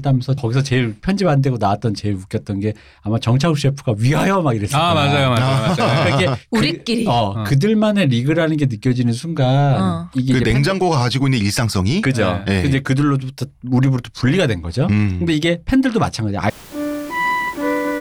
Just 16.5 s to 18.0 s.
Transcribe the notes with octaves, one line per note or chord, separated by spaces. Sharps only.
D4
B5
D4 B4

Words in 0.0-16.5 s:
따면서 거기서 제일 편집 안 되고 나왔던 제일 웃겼던 게 아마 정창욱 셰프가 위하여 막 이랬어요. 아 맞아요, 맞아요, 맞아요. 이게 우리끼리. 그, 어, 어. 그들만의 리그라는 게 느껴지는 순간 어. 이게 그 이제 냉장고가 가지고 있는 일상성이 그죠. 네. 이제 그들로부터 우리부터 분리가 된 거죠. 음. 근데 이게 팬들도 마찬가지야.